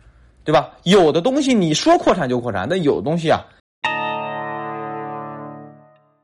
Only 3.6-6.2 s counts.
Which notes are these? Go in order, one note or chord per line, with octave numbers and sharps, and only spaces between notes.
A2 D3 D#5 A5 A#5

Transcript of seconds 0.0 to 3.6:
对吧？有的东西你说扩产就扩产，那有的东西啊，